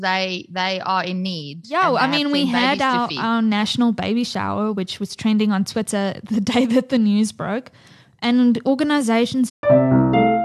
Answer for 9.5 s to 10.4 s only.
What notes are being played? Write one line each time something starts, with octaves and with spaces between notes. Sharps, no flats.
D5
C3 E5
C2
A3 F5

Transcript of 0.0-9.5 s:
they they are in need? Yeah, I mean, we had our, our national baby shower, which was trending on Twitter the day that the news broke. And organizations